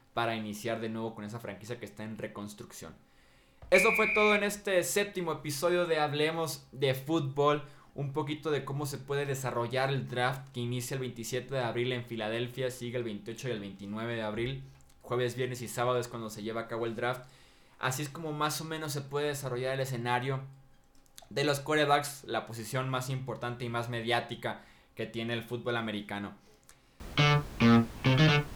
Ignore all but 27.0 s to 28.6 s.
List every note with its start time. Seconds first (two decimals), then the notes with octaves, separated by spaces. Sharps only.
27.19 D3
27.62 A#2
28.06 C3
28.19 D#3
28.28 D3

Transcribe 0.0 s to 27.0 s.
para iniciar de nuevo con esa franquicia que está en reconstrucción. Eso fue todo en este séptimo episodio de Hablemos de Fútbol. Un poquito de cómo se puede desarrollar el draft que inicia el 27 de abril en Filadelfia, sigue el 28 y el 29 de abril jueves, viernes y sábado es cuando se lleva a cabo el draft. Así es como más o menos se puede desarrollar el escenario de los corebacks, la posición más importante y más mediática que tiene el fútbol americano.